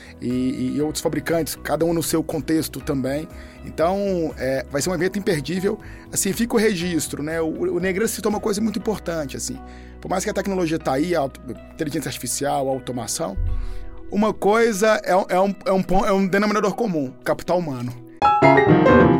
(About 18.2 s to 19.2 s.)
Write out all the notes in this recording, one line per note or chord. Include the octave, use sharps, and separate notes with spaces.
G#5 E6
C#3 F4 E5 G#5 A#5 C7
G4 G#4 A#6
C2 D#3 F3
F1 D#2 B3 C5
C3 E3 F3